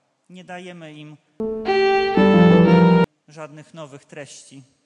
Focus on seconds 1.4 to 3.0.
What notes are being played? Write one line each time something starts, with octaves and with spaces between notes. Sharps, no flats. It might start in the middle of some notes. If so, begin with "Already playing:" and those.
Already playing: A3
G4
G3 A4
F3
E3
F3 A#4